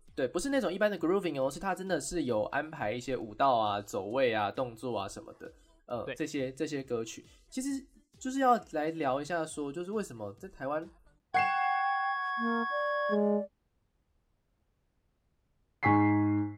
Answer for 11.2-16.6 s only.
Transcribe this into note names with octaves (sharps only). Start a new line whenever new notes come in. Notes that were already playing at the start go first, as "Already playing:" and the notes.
F#5 G5 C#6 G#6 C7 E7
A#3
D5
G#3
G#2 G#5 C#6 B6 C7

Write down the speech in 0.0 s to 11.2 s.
对，不是那种一般的 grooving 哦，是它真的是有安排一些舞蹈啊、走位啊、动作啊什么的，呃，这些这些歌曲，其实就是要来聊一下，说就是为什么在台湾